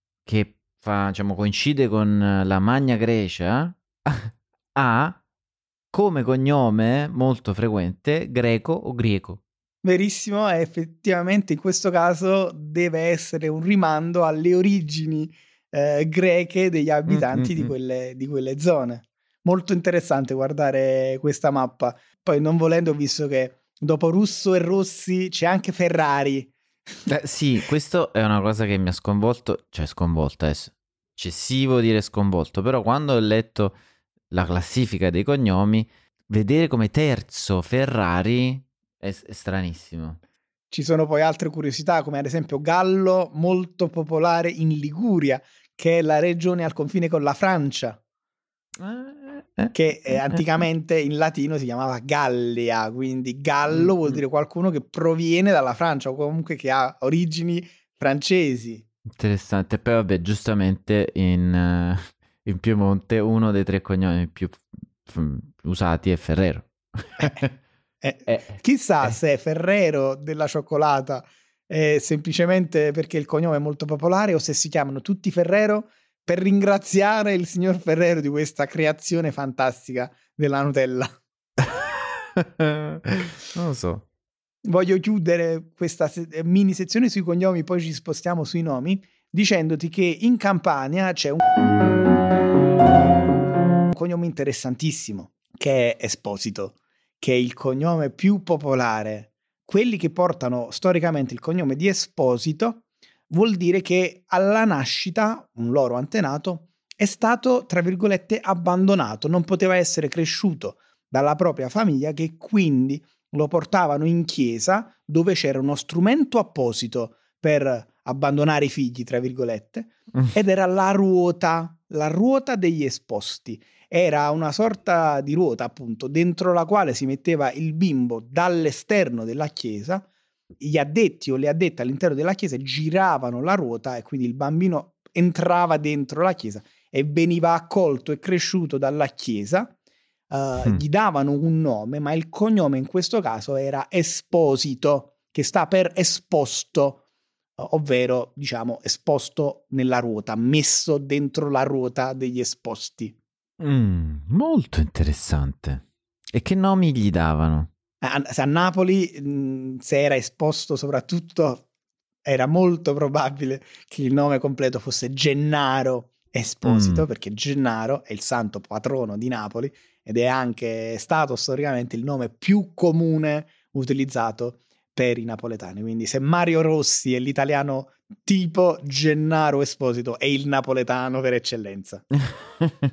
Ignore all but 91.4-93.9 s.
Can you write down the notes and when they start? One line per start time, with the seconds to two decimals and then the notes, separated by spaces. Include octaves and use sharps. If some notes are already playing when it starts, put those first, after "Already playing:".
Already playing: F#5
91.57 G#2
91.80 F#3
92.05 F#2
92.31 F#3
92.54 C#3
92.79 F2 F5
92.86 F#5
92.94 F5
93.04 F#3
93.28 C#3
93.54 F3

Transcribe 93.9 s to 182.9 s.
cognome interessantissimo, che è Esposito, che è il cognome più popolare. Quelli che portano storicamente il cognome di Esposito vuol dire che alla nascita, un loro antenato, è stato, tra virgolette, abbandonato, non poteva essere cresciuto dalla propria famiglia che quindi lo portavano in chiesa dove c'era uno strumento apposito per abbandonare i figli, tra virgolette, mm. ed era la ruota, la ruota degli esposti. Era una sorta di ruota, appunto, dentro la quale si metteva il bimbo dall'esterno della chiesa, gli addetti o le addette all'interno della chiesa giravano la ruota e quindi il bambino entrava dentro la chiesa e veniva accolto e cresciuto dalla Chiesa, uh, mm. gli davano un nome, ma il cognome in questo caso era Esposito, che sta per esposto, uh, ovvero diciamo esposto nella ruota, messo dentro la ruota degli esposti. Mm, molto interessante. E che nomi gli davano? A, a Napoli, mh, mm, se era esposto soprattutto, era molto probabile che il nome completo fosse Gennaro Esposito, mm. perché Gennaro è il santo patrono di Napoli ed è anche stato storicamente il nome più comune utilizzato per i napoletani. Quindi se Mario Rossi è l'italiano tipo, Gennaro Esposito è il napoletano per eccellenza.